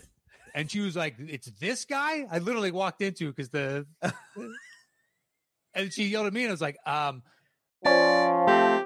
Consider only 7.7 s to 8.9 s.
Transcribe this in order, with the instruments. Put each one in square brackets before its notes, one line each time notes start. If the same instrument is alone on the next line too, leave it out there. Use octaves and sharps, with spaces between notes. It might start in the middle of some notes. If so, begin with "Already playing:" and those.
[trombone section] F3 [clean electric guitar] C#4 [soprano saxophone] D5
[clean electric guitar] A3 C4 [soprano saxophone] G4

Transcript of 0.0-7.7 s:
And she was like, It's this guy? I literally walked into because the and she yelled at me and I was like, um,